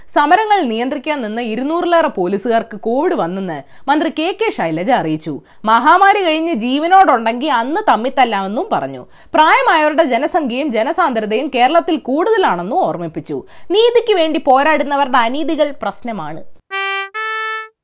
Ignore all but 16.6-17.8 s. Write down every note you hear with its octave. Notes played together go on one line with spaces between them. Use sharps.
G4
A4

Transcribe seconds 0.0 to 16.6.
സമരങ്ങൾ നിയന്ത്രിക്കാൻ നിന്ന് ഇരുന്നൂറിലേറെ പോലീസുകാർക്ക് കോവിഡ് വന്നെന്ന് മന്ത്രി കെ കെ ശൈലജ അറിയിച്ചു. മഹാമാരി കഴിഞ്ഞ് ജീവനോടുണ്ടെങ്കിൽ അന്ന് തമ്മിത്തല്ലാമെന്നും പറഞ്ഞു. പ്രായമായവരുടെ ജനസംഖ്യയും ജനസാന്ദ്രതയും കേരളത്തിൽ കൂടുതലാണെന്നും ഓർമ്മിപ്പിച്ചു. നീതിക്ക് വേണ്ടി പോരാടുന്നവരുടെ അനീതികൾ പ്രശ്നമാണ്.